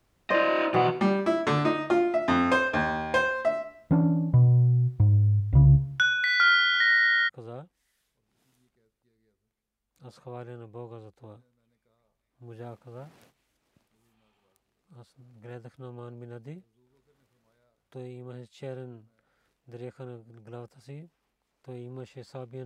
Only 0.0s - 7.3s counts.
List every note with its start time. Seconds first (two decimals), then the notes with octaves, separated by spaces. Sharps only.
0.30 E4 C5 D5 D#5
0.74 B2 E3 F#5
1.01 G3
1.26 E4
1.47 D3
1.65 D#4
1.90 F4
2.14 E5
2.28 F2
2.52 C5
2.73 D#2
3.14 C5
3.45 E5
3.91 E3 C#4 D4
4.34 B2
5.00 G#2
5.53 C2 C#3
6.00 F#6
6.24 B6
6.40 F6
6.80 A#6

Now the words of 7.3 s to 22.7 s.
каза. Аз хваля на Бога за това. Мужа каза. Аз гледах на Ман Бинади. Той имаше черен дреха на главата си той имаше сабия